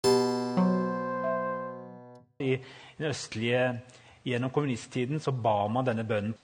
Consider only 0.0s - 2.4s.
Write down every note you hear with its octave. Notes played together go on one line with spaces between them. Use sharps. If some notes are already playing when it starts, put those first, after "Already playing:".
B2 G4 A5 C6
F#3 C5
E5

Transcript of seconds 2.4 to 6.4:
I den østlige, Gjennom kommunisttiden så ba man denne bønnen.